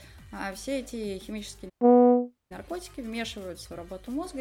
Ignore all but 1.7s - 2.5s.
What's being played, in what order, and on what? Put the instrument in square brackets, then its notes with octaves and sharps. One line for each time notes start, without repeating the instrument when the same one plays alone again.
[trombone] B3